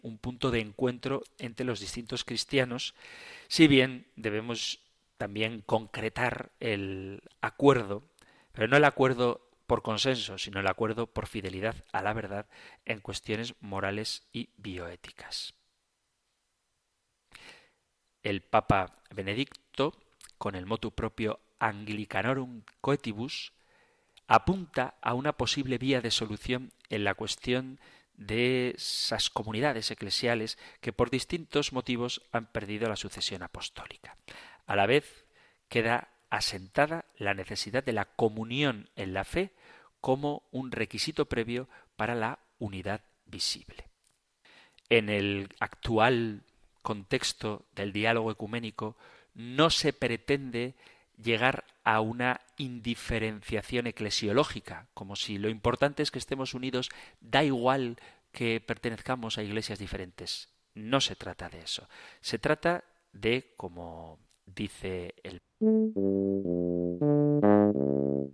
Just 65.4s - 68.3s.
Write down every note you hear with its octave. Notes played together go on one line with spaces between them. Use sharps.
A3
G2
F2
D3
G#2
C#2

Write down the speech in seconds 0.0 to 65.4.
un punto de encuentro entre los distintos cristianos, si bien debemos también concretar el acuerdo, pero no el acuerdo por consenso, sino el acuerdo por fidelidad a la verdad en cuestiones morales y bioéticas. El Papa Benedicto, con el motu propio Anglicanorum Coetibus, apunta a una posible vía de solución en la cuestión de esas comunidades eclesiales que por distintos motivos han perdido la sucesión apostólica. A la vez queda asentada la necesidad de la comunión en la fe como un requisito previo para la unidad visible. En el actual contexto del diálogo ecuménico no se pretende llegar a una indiferenciación eclesiológica, como si lo importante es que estemos unidos, da igual que pertenezcamos a iglesias diferentes. No se trata de eso. Se trata de, como dice el